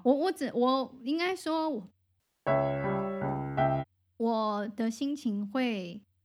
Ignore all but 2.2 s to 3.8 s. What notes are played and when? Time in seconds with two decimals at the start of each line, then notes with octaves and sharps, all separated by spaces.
2.47 C#2 C#5 E5
2.84 G3
3.21 C#2
3.57 C#2 E5 G5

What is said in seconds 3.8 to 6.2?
我的心情会